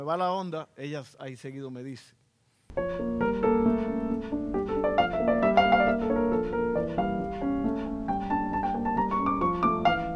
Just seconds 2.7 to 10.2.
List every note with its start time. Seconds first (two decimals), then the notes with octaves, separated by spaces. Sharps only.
2.77 F3 C#5
2.99 A#3
3.21 G3 A#4
3.43 A#3 A4
3.66 A3
3.87 C#4
4.10 A3
4.32 D4
4.54 G3 G4
4.69 A4
4.76 D4
4.84 D5
4.98 F3 F5
5.13 E5
5.20 A#3
5.28 D5
5.42 G3 E5
5.57 F5
5.65 A#3
5.72 F5
5.80 D5
5.87 A#3 E5
6.01 A4
6.09 D4 C#5
6.16 A#4
6.31 F3 A4
6.53 A#3 A#4
6.75 E3 D5
6.98 G3 F5
7.20 G3
7.41 C#4
7.64 A3
7.86 C#4
8.08 G3 G5
8.30 D4 A5
8.52 G3 A5
8.63 G5
8.74 A#3 G5
8.85 A5
8.96 G3 A#5
9.11 C#6
9.19 C#4
9.26 D6
9.41 F3 C#6
9.63 A3 D6
9.85 E3 F5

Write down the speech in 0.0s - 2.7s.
va la onda, ella ahí seguido me dice,